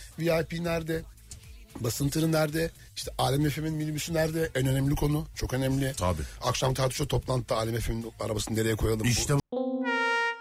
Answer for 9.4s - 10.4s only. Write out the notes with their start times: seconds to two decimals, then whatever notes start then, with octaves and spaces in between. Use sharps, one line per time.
9.52 B3 C4
9.84 A#4